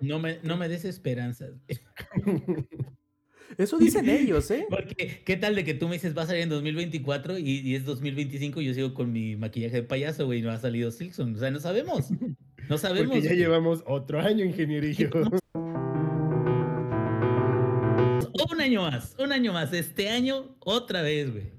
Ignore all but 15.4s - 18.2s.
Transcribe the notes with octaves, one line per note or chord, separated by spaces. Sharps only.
E3
C3
D#3
D#3
B2
B2
B2
B2
A2
A2
B2
C3
B2
A2
B2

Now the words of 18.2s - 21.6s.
Un año más, un año más. Este año, otra vez, güey.